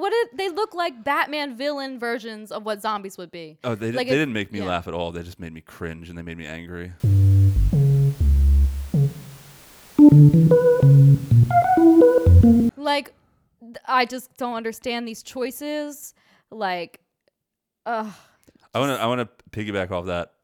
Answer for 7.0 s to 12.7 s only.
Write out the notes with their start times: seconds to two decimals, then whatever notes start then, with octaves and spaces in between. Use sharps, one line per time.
7.04 G2
7.56 G1
7.73 C#3
8.20 C#2
8.94 C#3
9.99 D4
10.12 D3
10.34 E3
10.51 B4
10.83 C#3
11.31 A#2
11.51 F5
11.64 F#5
11.77 E4
12.01 B4
12.26 F2
12.43 A#3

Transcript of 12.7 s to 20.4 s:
Like I just don't understand these choices. Like, ugh. I want to I want to piggyback off that.